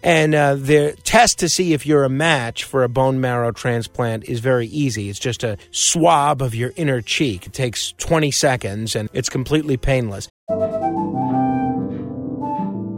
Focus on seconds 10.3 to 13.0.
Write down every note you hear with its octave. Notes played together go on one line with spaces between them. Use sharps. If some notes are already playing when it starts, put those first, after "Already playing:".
G1 E5
E5
G1
E5
E3 G5
G2 A5
C3 G5
A5
C3 G5
E1
E1
G2
D3
C4
D3
D4 A5
G3
A2